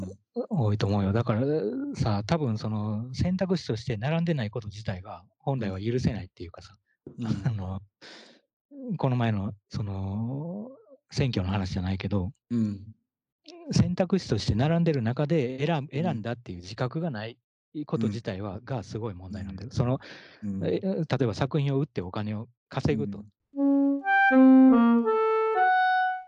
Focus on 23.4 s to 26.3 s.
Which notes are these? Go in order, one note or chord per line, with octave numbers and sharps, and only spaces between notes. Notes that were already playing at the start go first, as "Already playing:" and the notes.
C#4
G5
C4
A#3
A4
F#5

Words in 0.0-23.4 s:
多いと思うよ。だからさ、多分その選択肢として並んでないこと自体が本来は許せないっていうかさ、うんあの、この前のその選挙の話じゃないけど、うん選択肢として並んでる中で選選んだっていう自覚がないこと自体は、がすごい問題なんだよ。その、例えば作品を売ってお金を稼ぐと。